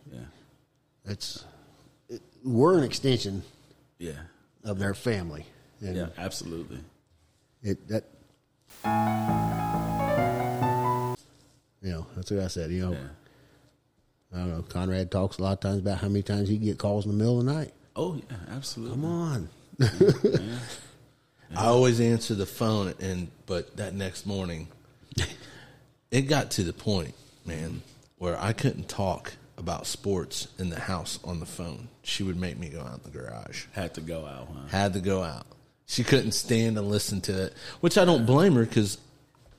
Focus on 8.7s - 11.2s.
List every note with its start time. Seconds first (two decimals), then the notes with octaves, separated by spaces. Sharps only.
8.84 A2 G#5
9.07 F#5
9.28 A1 G#5
9.52 F#5
9.59 G#5
9.74 A1
9.89 G#5
9.99 C#5
10.08 D5
10.17 B2 F5
10.40 F#5
10.61 B2 A5
10.84 B5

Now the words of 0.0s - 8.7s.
Yeah. That's it, we're an extension Yeah. of their family, and Yeah. Absolutely. It that